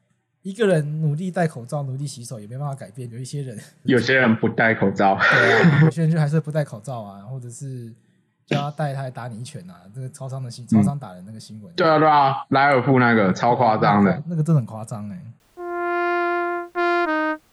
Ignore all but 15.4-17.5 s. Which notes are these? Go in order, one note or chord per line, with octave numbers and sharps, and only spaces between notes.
F4
F4
D#4